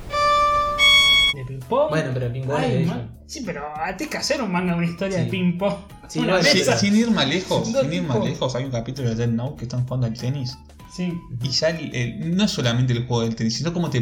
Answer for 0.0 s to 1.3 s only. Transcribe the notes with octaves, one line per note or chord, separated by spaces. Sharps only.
D5
C#6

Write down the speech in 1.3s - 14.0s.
de ping pong. Bueno, pero ping pong Hay es de un ellos. ma- Sí, pero tienes que hacer un manga, una historia Sí. de ping pong. Sí, una bueno, Sí, mesa. sin ir más lejos, Dos sin ir más tipos. lejos, hay un capítulo de Dead Note que están jugando al tenis. Sí, Y ya el- el- no es solamente el juego del tenis, sino cómo te